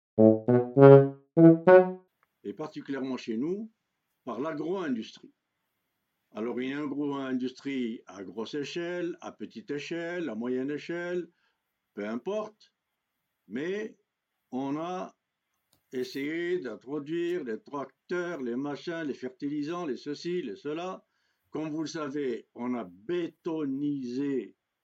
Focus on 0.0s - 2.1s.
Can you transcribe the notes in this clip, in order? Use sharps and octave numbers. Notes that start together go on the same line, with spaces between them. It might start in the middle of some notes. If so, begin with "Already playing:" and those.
A2
B2
C#3
E3
F#3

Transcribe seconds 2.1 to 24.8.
et particulièrement chez nous, par l'agro-industrie. Alors, il y a une agro-industrie à grosse échelle, à petite échelle, à moyenne échelle, peu importe, mais on a essayer d'introduire les tracteurs, les machins, les fertilisants, les ceci, les cela. Comme vous le savez, on a bétonisé